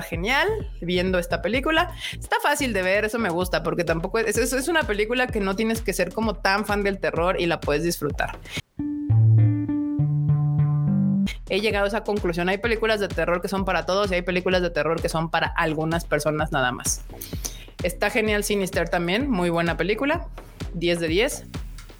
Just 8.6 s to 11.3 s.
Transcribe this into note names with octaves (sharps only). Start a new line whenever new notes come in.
D4
A2
D4
D4
D3
D3
D3
G3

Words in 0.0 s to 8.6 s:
genial viendo esta película. Está fácil de ver, eso me gusta, porque tampoco es, es, una película que no tienes que ser como tan fan del terror y la puedes disfrutar.